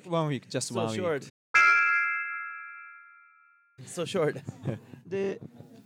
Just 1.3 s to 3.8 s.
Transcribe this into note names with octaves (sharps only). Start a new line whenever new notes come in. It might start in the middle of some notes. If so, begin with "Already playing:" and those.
E6 F6 G#6 C7 D7 E7